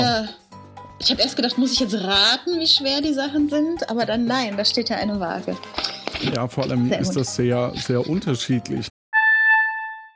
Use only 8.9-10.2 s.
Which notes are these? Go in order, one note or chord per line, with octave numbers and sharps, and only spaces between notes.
A5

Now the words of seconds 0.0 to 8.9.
Äh, ich habe erst gedacht, muss ich jetzt raten, wie schwer die Sachen sind? Aber dann nein, da steht ja eine Waage. Ja, vor allem Sehr ist gut. das sehr, sehr unterschiedlich.